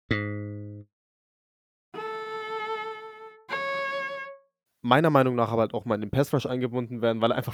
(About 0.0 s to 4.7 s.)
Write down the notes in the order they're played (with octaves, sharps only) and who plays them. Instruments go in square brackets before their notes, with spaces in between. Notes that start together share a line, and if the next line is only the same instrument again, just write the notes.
[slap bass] G#2
[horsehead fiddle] A4
C#5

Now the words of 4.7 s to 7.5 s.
meiner Meinung nach aber halt auch mal in den Pass-Rush eingebunden werden, weil er einfach